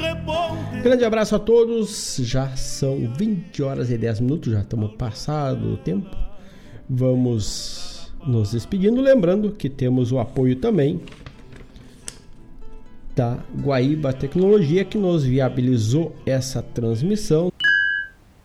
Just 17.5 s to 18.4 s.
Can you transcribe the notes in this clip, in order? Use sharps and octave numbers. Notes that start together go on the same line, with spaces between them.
G6 G#6 F#7